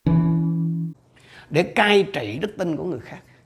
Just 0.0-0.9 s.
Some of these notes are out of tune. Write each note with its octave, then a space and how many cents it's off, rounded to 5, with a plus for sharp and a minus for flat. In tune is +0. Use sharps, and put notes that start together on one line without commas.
E3 +0 C#4 +30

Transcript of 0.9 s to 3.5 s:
để cai trị đức tin của người khác